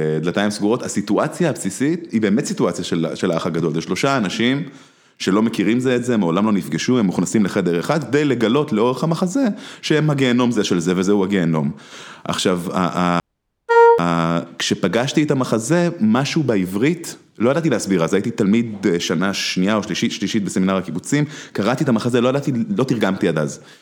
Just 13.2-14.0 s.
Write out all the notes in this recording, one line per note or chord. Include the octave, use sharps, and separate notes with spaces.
A#4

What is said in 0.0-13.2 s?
דלתיים סגורות, הסיטואציה הבסיסית היא באמת סיטואציה של האח הגדול, זה שלושה אנשים. שלא מכירים זה את זה, מעולם לא נפגשו, הם מוכנסים לחדר אחד כדי לגלות לאורך המחזה שהם הגיהנום זה של זה וזהו הגיהנום. עכשיו,